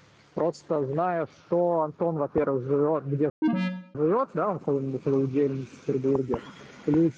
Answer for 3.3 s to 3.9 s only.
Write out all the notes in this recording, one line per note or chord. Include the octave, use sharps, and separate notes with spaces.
D#4
A#3
F#3